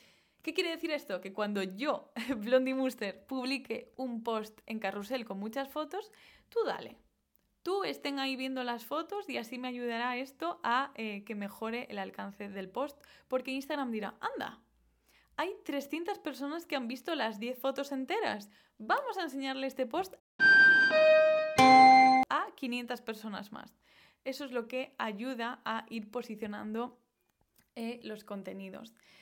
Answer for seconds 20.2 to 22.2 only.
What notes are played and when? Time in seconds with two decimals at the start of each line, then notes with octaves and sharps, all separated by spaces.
20.40 G6
20.93 D#5
21.58 C4 C7